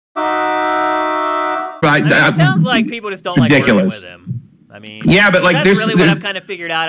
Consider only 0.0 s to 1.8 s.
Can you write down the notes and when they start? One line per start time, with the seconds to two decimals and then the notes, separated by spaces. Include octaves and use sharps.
0.16 D#4 F#4 E5 D6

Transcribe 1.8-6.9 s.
But I, I mean, I- it sounds like people just don't ridiculous. like working with him. I mean, Yeah, but, like, that's there's- really what there's- I've kind of figured out